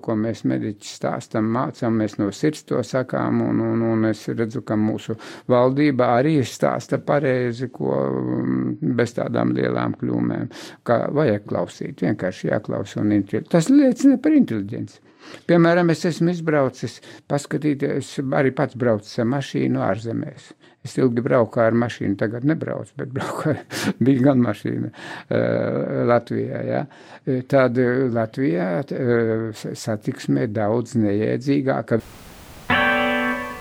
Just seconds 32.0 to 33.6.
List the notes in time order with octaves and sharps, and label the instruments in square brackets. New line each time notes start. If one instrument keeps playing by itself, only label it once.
[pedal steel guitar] B3 A4 C#5 D5 G5